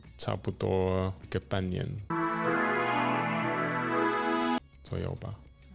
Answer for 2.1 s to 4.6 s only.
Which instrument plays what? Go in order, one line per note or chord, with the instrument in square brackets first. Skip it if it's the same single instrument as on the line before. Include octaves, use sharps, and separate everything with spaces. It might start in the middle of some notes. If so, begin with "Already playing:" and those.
Already playing: [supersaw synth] E3 A3 E4
B2 B3 F4 G#4
E3 A3 D4
B2 A3 E4
B3 E4 G#4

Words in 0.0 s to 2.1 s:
差不多一个半年